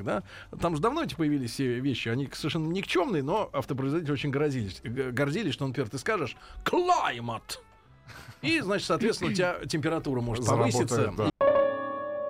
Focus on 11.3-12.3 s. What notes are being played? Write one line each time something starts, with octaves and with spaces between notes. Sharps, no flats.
C#5
D5
C#5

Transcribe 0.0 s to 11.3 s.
да, там же давно эти появились все вещи, они совершенно никчемные, но автопроизводители очень гордились, гордились, что, например, ты скажешь «climate», и, значит, соответственно, у тебя температура может повыситься да.